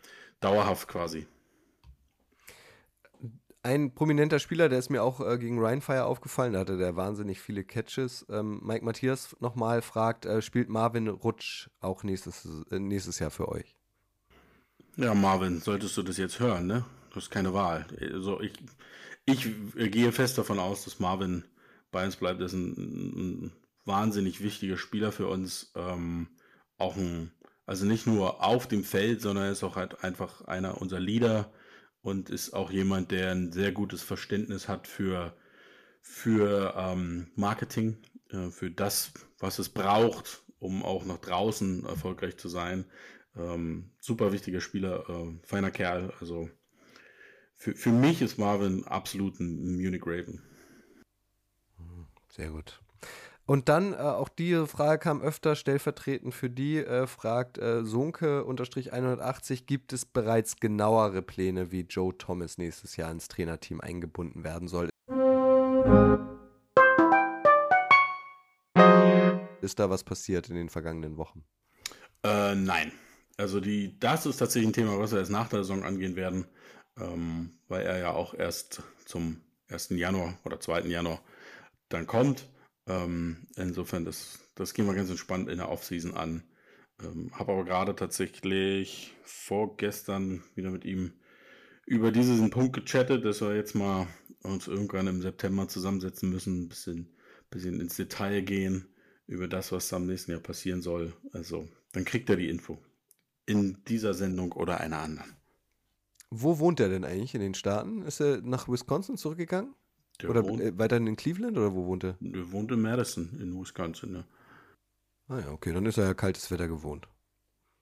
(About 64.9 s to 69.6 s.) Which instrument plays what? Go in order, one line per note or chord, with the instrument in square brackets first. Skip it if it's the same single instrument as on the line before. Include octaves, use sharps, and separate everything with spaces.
[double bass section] C4
A1 G#3 C4
[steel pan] C5
E4
G5
D5
F#5
C#6
[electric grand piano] F3 F#3 F#4 G#4 C5 D#5